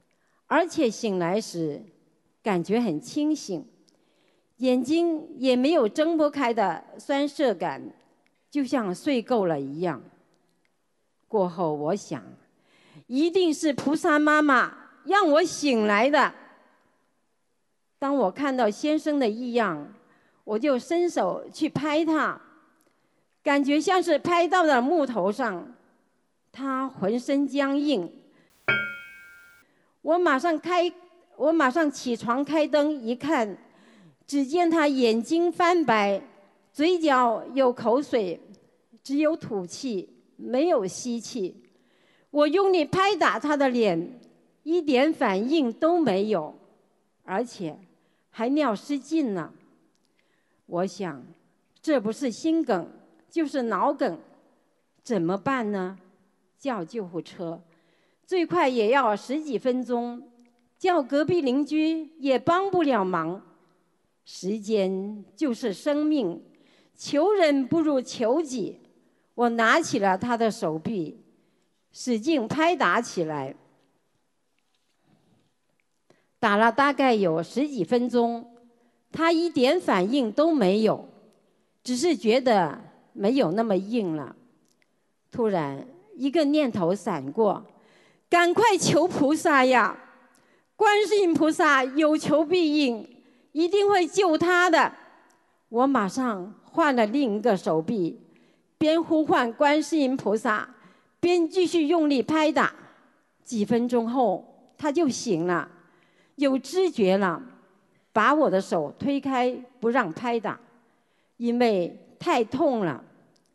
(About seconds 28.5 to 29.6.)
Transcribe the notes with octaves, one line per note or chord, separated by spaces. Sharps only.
F6 G6 C#7 D#7 G7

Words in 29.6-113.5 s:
我马上开，我马上起床开灯一看。只见他眼睛翻白，嘴角有口水，只有吐气，没有吸气。我用力拍打他的脸，一点反应都没有，而且还尿失禁了。我想，这不是心梗，就是脑梗，怎么办呢？叫救护车，最快也要十几分钟，叫隔壁邻居也帮不了忙。时间就是生命，求人不如求己。我拿起了他的手臂，使劲拍打起来。打了大概有十几分钟，他一点反应都没有，只是觉得没有那么硬了。突然，一个念头闪过：赶快求菩萨呀！观世音菩萨有求必应。一定会救他的。我马上换了另一个手臂，边呼唤观世音菩萨，边继续用力拍打。几分钟后，他就醒了，有知觉了，把我的手推开，不让拍打，因为太痛了。